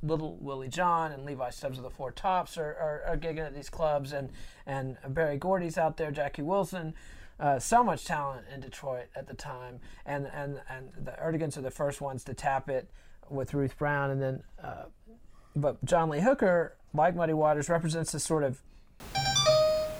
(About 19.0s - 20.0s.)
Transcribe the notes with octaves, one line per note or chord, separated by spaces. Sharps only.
G5
G5
D6
D#5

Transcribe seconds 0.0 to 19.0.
Little Willie John and Levi Stubbs of the Four Tops, are, are, are gigging at these clubs, and and Berry Gordy's out there, Jackie Wilson. Uh, so much talent in Detroit at the time, and and and the Erteguns are the first ones to tap it with Ruth Brown, and then uh, but John Lee Hooker, like Muddy Waters, represents this sort of